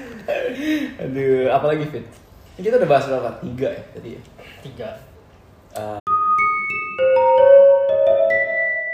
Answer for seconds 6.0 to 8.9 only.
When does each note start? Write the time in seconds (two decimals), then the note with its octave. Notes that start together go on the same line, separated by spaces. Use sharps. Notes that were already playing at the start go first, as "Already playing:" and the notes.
6.07 D#6
6.38 C#7
6.70 E7
6.98 C5
7.16 A#5
7.38 C#5
7.89 D#5
8.07 E5
8.30 B6